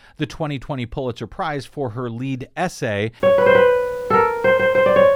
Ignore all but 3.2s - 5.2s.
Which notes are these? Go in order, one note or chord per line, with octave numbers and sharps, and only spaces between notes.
C#5
B4
C5
B4
A4 A#4
C5
C5
C5
D5
C#5